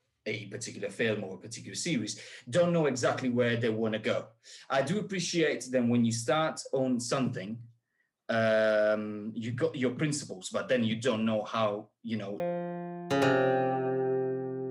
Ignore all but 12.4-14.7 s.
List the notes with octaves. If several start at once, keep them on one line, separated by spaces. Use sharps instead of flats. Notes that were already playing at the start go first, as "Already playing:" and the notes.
Already playing: F3
C#3
C3